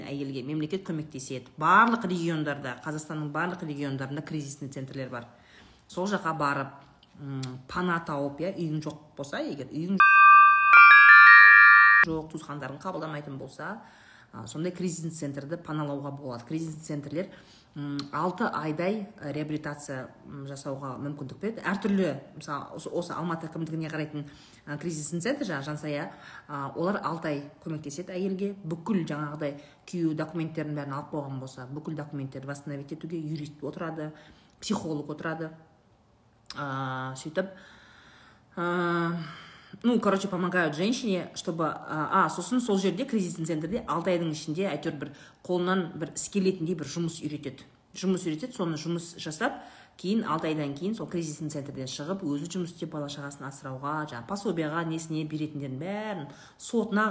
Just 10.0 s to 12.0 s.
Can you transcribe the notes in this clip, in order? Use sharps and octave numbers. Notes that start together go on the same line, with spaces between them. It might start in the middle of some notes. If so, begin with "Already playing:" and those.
Already playing: D6 G6 D#7
D6 F6 D7
G#6
A6
A#6